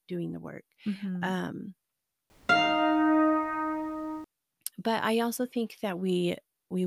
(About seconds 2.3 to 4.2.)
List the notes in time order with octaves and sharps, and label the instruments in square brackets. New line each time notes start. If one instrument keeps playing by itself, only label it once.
[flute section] D#4 [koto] F5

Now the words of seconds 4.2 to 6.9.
but I also think that we we